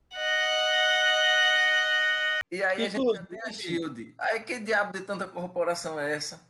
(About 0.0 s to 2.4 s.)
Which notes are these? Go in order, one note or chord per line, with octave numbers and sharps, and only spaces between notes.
D#5 F#5